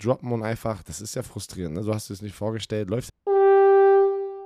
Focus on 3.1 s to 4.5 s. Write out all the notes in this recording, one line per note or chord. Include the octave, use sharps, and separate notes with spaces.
G4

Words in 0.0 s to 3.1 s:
droppen und einfach, das ist ja frustrierend. Ne? So hast du es nicht vorgestellt, läuft